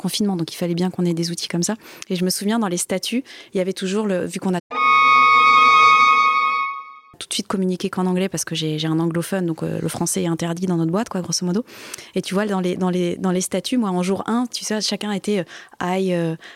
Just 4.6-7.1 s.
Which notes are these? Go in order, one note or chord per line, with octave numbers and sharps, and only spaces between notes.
C#6 D#6